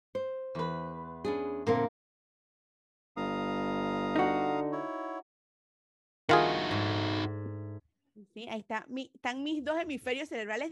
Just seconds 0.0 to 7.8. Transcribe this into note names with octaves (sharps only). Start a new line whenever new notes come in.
C5
E2 B4
C#4 D4 G#4
A#2 D3 A#3 C4
G1 F5 A#5 D#6
D3 D#4 F#4
E4 C#5
D#3 A3 D4 D#4 F4 F#4 G#4
G#2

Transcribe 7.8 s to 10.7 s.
¿Sí? Ahí está. están mis dos hemisferios cerebrales.